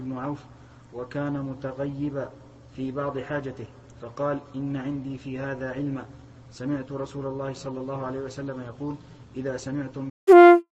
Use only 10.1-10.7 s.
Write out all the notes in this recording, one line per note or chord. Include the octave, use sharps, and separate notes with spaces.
G4
F4